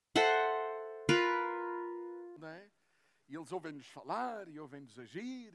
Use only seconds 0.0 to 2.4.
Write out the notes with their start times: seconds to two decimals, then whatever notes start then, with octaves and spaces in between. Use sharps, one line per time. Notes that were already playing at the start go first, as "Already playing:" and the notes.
0.16 A4 C5 E5 F#5
1.09 F4 A#4 B4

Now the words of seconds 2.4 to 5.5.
não é? E eles ouvem-nos falar e ouvem-nos agir